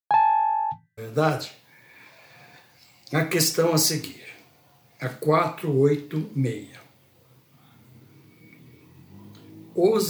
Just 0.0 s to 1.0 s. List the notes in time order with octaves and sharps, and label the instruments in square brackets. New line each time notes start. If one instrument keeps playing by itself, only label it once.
[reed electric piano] G#5 A5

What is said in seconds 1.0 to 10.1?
verdade? A questão a seguir, a 486. Os